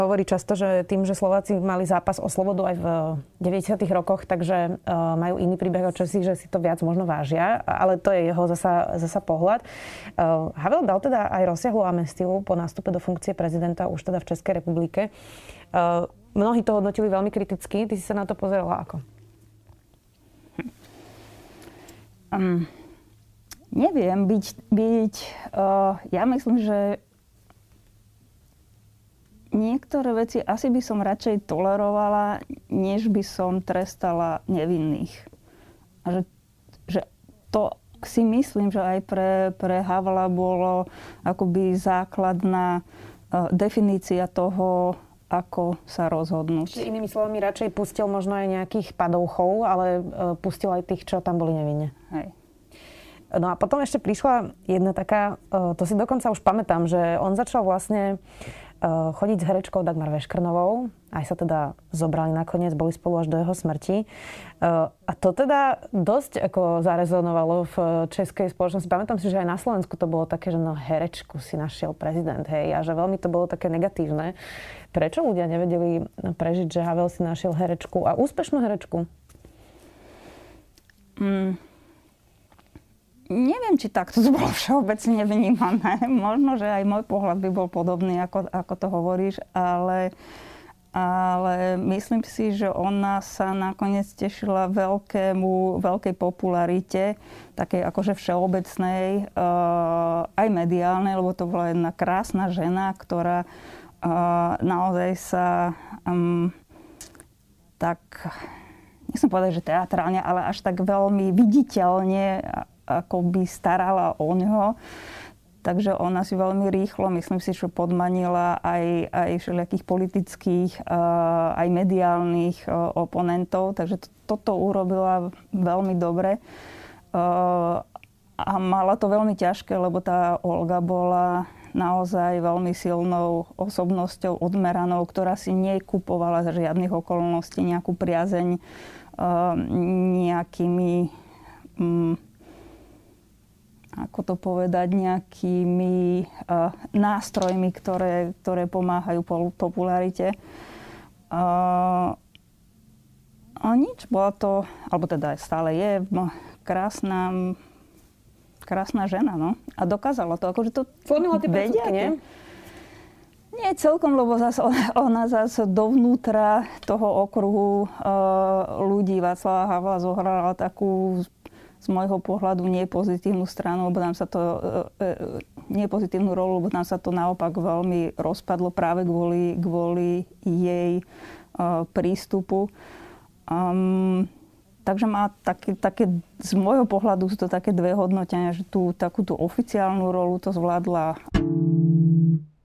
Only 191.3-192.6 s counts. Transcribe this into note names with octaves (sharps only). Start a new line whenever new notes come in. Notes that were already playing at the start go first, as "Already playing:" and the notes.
D3 E3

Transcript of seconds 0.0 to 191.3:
hovorí často, že tým, že Slováci mali zápas o slobodu aj v 90. rokoch, takže uh, majú iný príbeh o Česi, že si to viac možno vážia, ale to je jeho zasa, zasa pohľad. Uh, Havel dal teda aj rozsiahlu amnestiu po nástupe do funkcie prezidenta už teda v Českej republike. Mnohí to hodnotili veľmi kriticky. Ty si sa na to pozerala ako? Um, neviem, byť, byť uh, ja myslím, že niektoré veci asi by som radšej tolerovala, než by som trestala nevinných. A že, že to si myslím, že aj pre, pre Havla bolo akoby základná uh, definícia toho, ako sa rozhodnúť. Čiže inými slovami, radšej pustil možno aj nejakých padouchov, ale uh, pustil aj tých, čo tam boli nevinne. Hej. No a potom ešte prišla jedna taká, uh, to si dokonca už pamätám, že on začal vlastne chodiť s herečkou Dagmar Veškrnovou. Aj sa teda zobrali nakoniec, boli spolu až do jeho smrti. Eh, a to teda dosť ako zarezonovalo v českej spoločnosti. Pamätám si, že aj na Slovensku to bolo také, že no herečku si našiel prezident, hej, a že veľmi to bolo také negatívne. Prečo ľudia nevedeli prežiť, že Havel si našiel herečku a úspešnú herečku? Mm, Neviem, či takto to bolo všeobecne vnímané. Možno, že aj môj pohľad by bol podobný, ako, ako to hovoríš, ale, ale myslím si, že ona sa nakoniec tešila veľkému, veľkej popularite, takej akože všeobecnej, uh, aj mediálnej, lebo to bola jedna krásna žena, ktorá uh, naozaj sa um, tak nechcem povedať, že teatrálne, ale až tak veľmi viditeľne ako by starala o ňo, takže ona si veľmi rýchlo, myslím si, že podmanila aj, aj všelijakých politických, aj mediálnych oponentov, takže to, toto urobila veľmi dobre. A mala to veľmi ťažké, lebo tá Olga bola naozaj veľmi silnou osobnosťou, odmeranou, ktorá si nekupovala za žiadnych okolností nejakú priazeň nejakými um, ako to povedať, nejakými uh, nástrojmi, ktoré, ktoré pomáhajú popularite. Uh, a nič, bola to, alebo teda stále je, krásna, krásna žena, no. A dokázala to, akože to Formila tie vedia, nie? Nie celkom, lebo zase ona, ona zase dovnútra toho okruhu uh, ľudí Václava Havla zohrala takú z môjho pohľadu nepozitívnu stranu, lebo nám sa to, e, e, nepozitívnu rolu, lebo nám sa to naopak veľmi rozpadlo práve kvôli, kvôli jej e, prístupu. Um, takže má také, také, z môjho pohľadu sú to také dve hodnotenia, že tú takúto oficiálnu rolu to zvládla